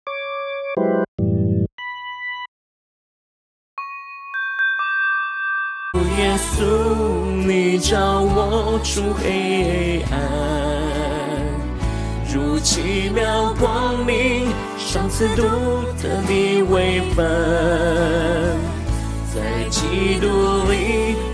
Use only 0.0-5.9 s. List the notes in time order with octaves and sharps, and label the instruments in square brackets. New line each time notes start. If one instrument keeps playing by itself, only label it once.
[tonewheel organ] C#5 D6
F#3 G#3 E4 G4 B4 C5
F#2 A2 E3 G3
B5
[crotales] C#6
G6
G6
D6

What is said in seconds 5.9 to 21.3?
耶稣，你照我出黑暗，如奇妙光明，赏赐独特的位分，在基督里，